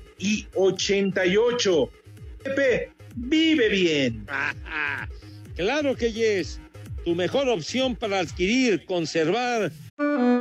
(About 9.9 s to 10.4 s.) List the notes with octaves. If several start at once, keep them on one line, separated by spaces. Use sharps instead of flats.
D4
B3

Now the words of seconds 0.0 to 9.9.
y 88. Pepe, vive bien. Claro que yes, tu mejor opción para adquirir, conservar